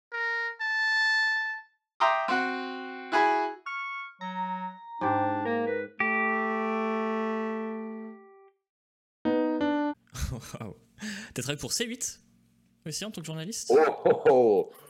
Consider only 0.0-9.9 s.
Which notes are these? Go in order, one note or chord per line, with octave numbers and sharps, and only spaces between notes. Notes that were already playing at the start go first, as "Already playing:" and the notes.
A#4
A5
E5 G5 A#5 C6 D6 D#6
C4 F#4 F#5
E4 F#4 G#4 G#5 B5
C#6 F6
F#3 A#5
G#2 D4 G4
A#3 A#4
B4
A3 G4
B3 D#4
D4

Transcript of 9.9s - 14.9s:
wow. T'as travaillé pour C8 aussi en tant que journaliste? Oh, oh, oh,